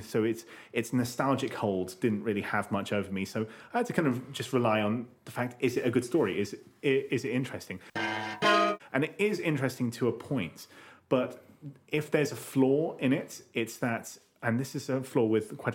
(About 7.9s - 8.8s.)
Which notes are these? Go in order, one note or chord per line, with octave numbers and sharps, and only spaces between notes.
G#2
G3 E4 D#5